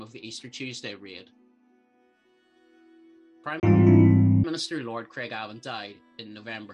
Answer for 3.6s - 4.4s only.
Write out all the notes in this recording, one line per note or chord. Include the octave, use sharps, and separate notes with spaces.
G#2 E3 G3 C4 D#4 F4
D4 E4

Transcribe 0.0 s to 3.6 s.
of the Easter Tuesday raid. Prime